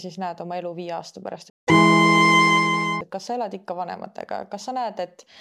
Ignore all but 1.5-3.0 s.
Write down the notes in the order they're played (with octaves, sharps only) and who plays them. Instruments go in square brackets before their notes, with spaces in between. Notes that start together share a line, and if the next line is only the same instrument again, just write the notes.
[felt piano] E3 G#3 [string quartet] C6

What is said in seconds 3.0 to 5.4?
et kas sa elad ikka vanematega, kas sa näed, et